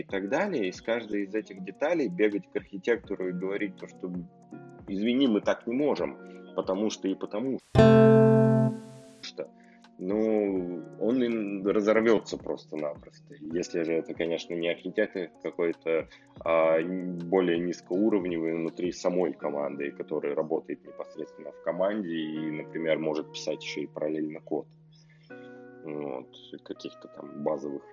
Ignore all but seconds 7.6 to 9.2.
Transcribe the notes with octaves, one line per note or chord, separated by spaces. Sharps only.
C3 A3